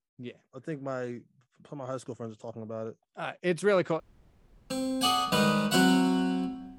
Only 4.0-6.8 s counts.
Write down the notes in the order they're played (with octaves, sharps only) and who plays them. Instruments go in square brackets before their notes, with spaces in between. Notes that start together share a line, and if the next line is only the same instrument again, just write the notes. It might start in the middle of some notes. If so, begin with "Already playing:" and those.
[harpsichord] C4
G#4 A4 D5 F#5 G#5
G#2 D#3 G3 B4 D#5
F#3 C4 E4 F#4 E5 F#5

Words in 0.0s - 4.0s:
Yeah. I think my some of my high school friends are talking about it. Uh, it's really cool.